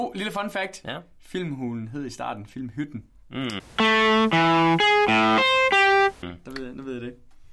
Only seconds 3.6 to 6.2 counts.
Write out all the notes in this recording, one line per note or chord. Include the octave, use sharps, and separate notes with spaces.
A3
E3
G#4
A2
C5
G4